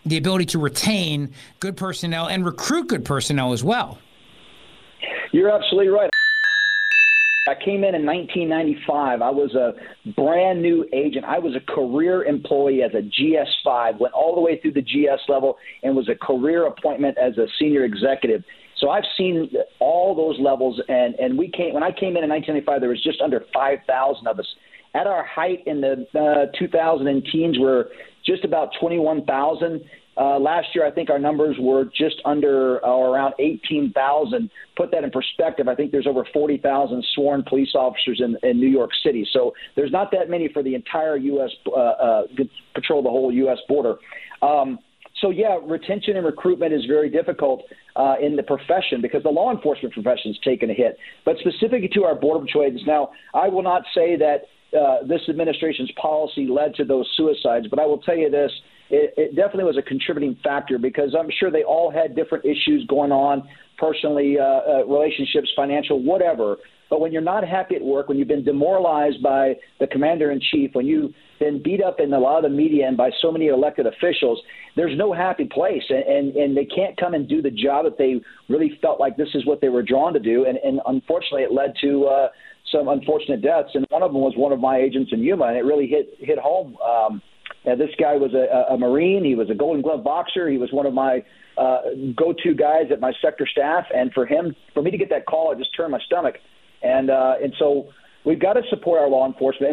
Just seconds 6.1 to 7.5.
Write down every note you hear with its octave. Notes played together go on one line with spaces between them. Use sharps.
A6
G#6
E7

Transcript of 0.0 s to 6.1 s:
the ability to retain good personnel and recruit good personnel as well. You're absolutely right.